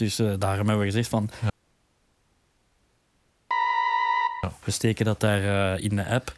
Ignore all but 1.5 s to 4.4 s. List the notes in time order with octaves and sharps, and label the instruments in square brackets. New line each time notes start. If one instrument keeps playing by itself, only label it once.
[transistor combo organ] A#5 B5